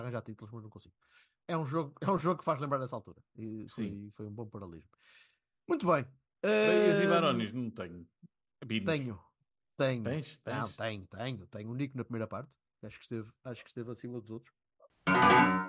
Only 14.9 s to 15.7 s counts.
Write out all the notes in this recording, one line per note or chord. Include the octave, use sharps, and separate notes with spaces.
F#2
B2
G2
B2
F#2